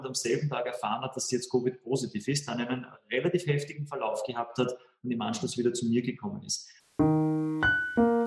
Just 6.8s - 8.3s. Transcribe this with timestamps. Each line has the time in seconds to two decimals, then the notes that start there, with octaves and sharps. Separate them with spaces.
6.99 D#3
7.63 F#6
7.97 A#3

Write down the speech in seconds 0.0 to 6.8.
und am selben Tag erfahren hat, dass sie jetzt Covid-positiv ist, dann einen relativ heftigen Verlauf gehabt hat und im Anschluss wieder zu mir gekommen ist.